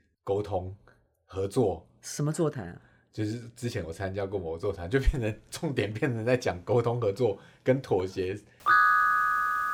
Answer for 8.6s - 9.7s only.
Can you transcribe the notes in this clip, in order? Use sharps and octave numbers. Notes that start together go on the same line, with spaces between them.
D6 D#6 F#6 G#6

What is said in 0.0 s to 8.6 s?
沟通合作。什么座谈啊？就是之前我参加过某个座谈，就变成重点变成在讲沟通合作跟妥协